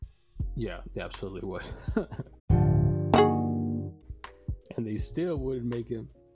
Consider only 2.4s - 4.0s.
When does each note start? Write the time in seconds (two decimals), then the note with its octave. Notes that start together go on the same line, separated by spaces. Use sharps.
2.49 D1 G2 D3 F3
3.14 D#3 A#3 F#4 G#4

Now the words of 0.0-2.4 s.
Yeah, they absolutely would.